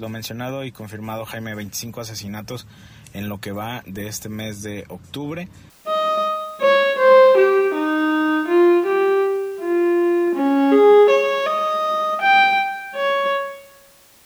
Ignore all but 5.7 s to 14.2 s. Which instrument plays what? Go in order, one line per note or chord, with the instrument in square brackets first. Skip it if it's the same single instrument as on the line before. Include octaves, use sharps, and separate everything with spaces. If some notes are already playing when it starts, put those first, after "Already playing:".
[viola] D#5
C#5
C5
G4
D#4
F4
G4
F4
C#4
G#4
C#5
D#5
G5
C#5